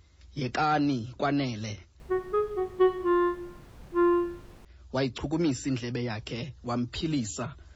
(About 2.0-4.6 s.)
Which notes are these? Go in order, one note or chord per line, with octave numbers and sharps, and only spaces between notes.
F#4
G#4
F#4
F#4
F4
F4